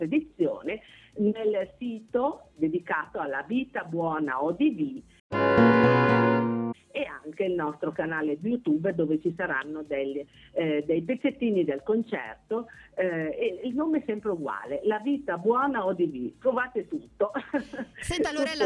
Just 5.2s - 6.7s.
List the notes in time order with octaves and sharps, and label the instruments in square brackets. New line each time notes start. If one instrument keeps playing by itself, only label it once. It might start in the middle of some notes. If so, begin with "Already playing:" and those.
[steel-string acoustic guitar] G#2 G#3 [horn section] C#3 F#3 C#4 F4 B4
[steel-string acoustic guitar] A#2 A#3
A#3
B2 B3
A#2 A#3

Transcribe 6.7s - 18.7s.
e anche il nostro canale YouTube dove ci saranno degli, eh, dei pezzettini del concerto eh, il nome è sempre uguale, La vita buona ODV, trovate tutto. Senta Lorella,